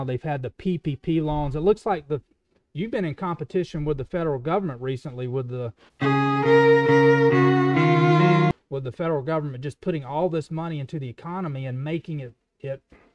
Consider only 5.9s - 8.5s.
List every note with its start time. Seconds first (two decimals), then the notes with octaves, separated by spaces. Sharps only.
6.01 C#3 G#4
6.45 C#3 A#4
6.88 C#3 A#4
7.32 C#3 F#4
7.76 D#3 F4
8.20 F#3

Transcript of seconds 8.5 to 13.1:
with the federal government just putting all this money into the economy and making it it